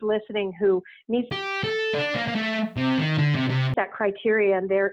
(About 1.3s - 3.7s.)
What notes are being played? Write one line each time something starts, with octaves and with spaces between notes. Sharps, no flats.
G4
A4
D4
A#3
A#3
A3
C3
D#3
D3
C3
C3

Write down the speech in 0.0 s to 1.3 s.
listening who meets